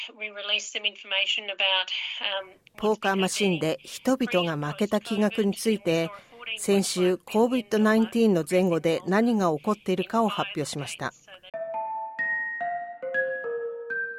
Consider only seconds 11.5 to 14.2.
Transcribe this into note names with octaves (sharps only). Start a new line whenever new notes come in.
E5
A5
A#6
F5
C5
G#6
A#4
G6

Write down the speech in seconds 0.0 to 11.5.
We released some information about ポーカーマシンで人々が負けた金額について 先週 COVID-19 の前後で何が起こっているかを発表しました。